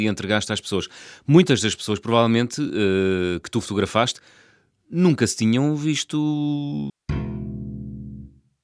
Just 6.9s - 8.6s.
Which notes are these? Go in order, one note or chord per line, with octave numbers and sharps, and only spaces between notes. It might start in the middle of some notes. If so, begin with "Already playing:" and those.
C#2 B2 E3